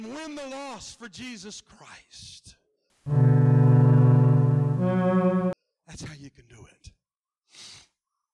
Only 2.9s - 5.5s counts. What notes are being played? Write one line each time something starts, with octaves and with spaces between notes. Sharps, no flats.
B2 D3
F#3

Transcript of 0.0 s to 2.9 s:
and win the lost for Jesus Christ.